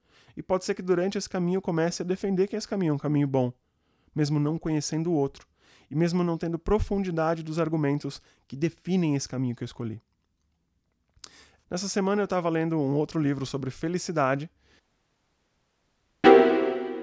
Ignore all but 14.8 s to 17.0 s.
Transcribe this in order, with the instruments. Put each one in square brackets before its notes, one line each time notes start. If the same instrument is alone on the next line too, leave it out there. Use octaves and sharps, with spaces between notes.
[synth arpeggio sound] B3 C4 E4 F#4 G4 A#4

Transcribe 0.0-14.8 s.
E pode ser que durante esse caminho comece a defender que esse caminho é um caminho bom, mesmo não conhecendo o outro e mesmo não tendo profundidade dos argumentos que definem esse caminho que eu escolhi. Nessa semana eu estava lendo um outro livro sobre felicidade,